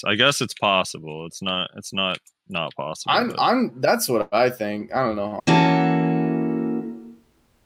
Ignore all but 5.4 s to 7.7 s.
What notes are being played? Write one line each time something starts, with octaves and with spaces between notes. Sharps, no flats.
E3 A#3 C#4 F#4 A4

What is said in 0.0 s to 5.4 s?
I guess it's possible. It's not. It's not not possible. I'm but- I'm that's what I think. I don't know.